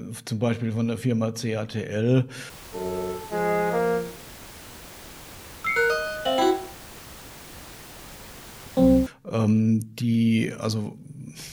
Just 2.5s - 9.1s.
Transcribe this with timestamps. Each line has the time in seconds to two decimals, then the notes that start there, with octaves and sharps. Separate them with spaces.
2.74 F#2 A4
3.32 F3 G#3
3.72 A#3
5.64 E6 C7 C#7
5.76 A#4 F#6
5.90 D#5
6.25 C4 E5 F5 F#7
6.38 E4 F#4 G5
8.77 C2 F#3 G3 C4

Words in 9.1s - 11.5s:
ähm, die also